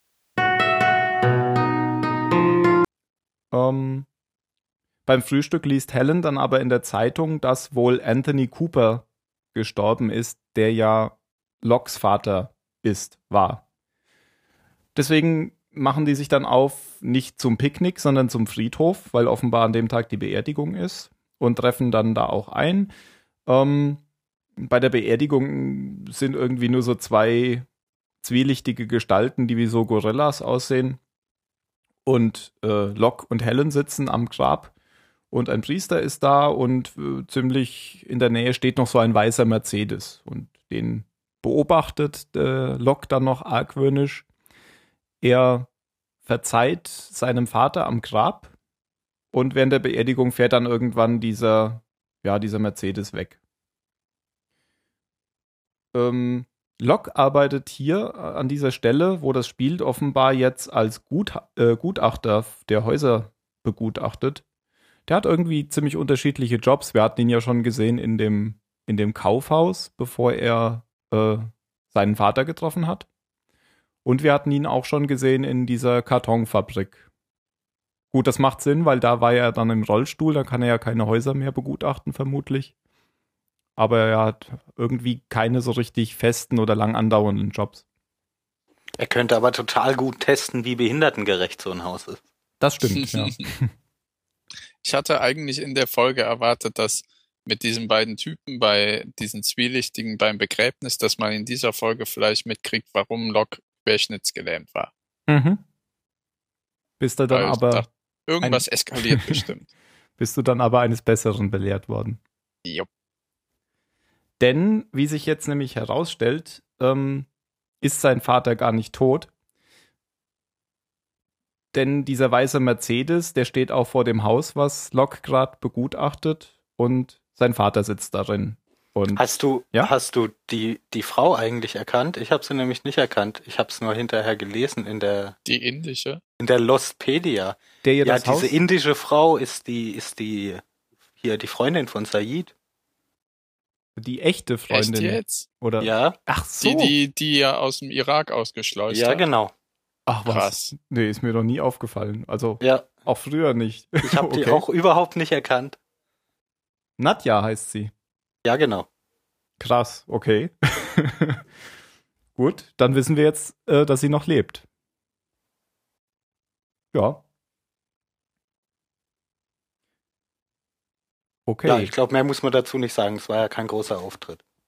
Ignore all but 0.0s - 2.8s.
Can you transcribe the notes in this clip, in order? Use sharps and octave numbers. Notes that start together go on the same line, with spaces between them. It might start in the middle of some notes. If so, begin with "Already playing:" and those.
F#4
E5
F#4
B2
D#4
D#4
F3
F4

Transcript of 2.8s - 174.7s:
Ähm, beim Frühstück liest Helen dann aber in der Zeitung, dass wohl Anthony Cooper gestorben ist, der ja Lockes Vater ist, war. Deswegen machen die sich dann auf, nicht zum Picknick, sondern zum Friedhof, weil offenbar an dem Tag die Beerdigung ist und treffen dann da auch ein. Ähm, bei der Beerdigung sind irgendwie nur so zwei zwielichtige Gestalten, die wie so Gorillas aussehen. Und äh, Locke und Helen sitzen am Grab und ein Priester ist da und äh, ziemlich in der Nähe steht noch so ein weißer Mercedes und den beobachtet äh, Locke dann noch argwöhnisch. Er verzeiht seinem Vater am Grab und während der Beerdigung fährt dann irgendwann dieser, ja, dieser Mercedes weg. Ähm, Locke arbeitet hier äh, an dieser Stelle, wo das spielt, offenbar jetzt als Gut, äh, Gutachter der Häuser begutachtet. Der hat irgendwie ziemlich unterschiedliche Jobs. Wir hatten ihn ja schon gesehen in dem, in dem Kaufhaus, bevor er äh, seinen Vater getroffen hat. Und wir hatten ihn auch schon gesehen in dieser Kartonfabrik. Gut, das macht Sinn, weil da war er dann im Rollstuhl, da kann er ja keine Häuser mehr begutachten, vermutlich. Aber er hat irgendwie keine so richtig festen oder lang andauernden Jobs. Er könnte aber total gut testen, wie behindertengerecht so ein Haus ist. Das stimmt, ja. Ich hatte eigentlich in der Folge erwartet, dass mit diesen beiden Typen bei diesen Zwielichtigen beim Begräbnis, dass man in dieser Folge vielleicht mitkriegt, warum Locke querschnittsgelähmt war. Mhm. Bist du dann Weil aber, dachte, irgendwas eskaliert bestimmt. bist du dann aber eines Besseren belehrt worden. Jupp. Denn, wie sich jetzt nämlich herausstellt, ähm, ist sein Vater gar nicht tot. Denn dieser weiße Mercedes, der steht auch vor dem Haus, was Locke gerade begutachtet und sein Vater sitzt darin. Und Hast du, Ja? hast du die, die Frau eigentlich erkannt? Ich habe sie nämlich nicht erkannt. Ich habe es nur hinterher gelesen in der, Die indische. in der Lostpedia. der ihr Ja, das diese Haus, indische Frau ist die, ist die, hier die Freundin von Said. Die echte Echt Freundin. jetzt? Oder? Ja, Ach so. Die, die, die ja aus dem Irak ausgeschleust ja, hat. genau. Ach was. Krass. Nee, ist mir noch nie aufgefallen. Also Ja, auch früher nicht. ich habe die Okay. auch überhaupt nicht erkannt. Nadja heißt sie. Ja, genau. Krass, okay. Gut, dann wissen wir jetzt, äh, dass sie noch lebt. Ja. Okay. Ja, ich glaube, mehr muss man dazu nicht sagen. Es war ja kein großer Auftritt.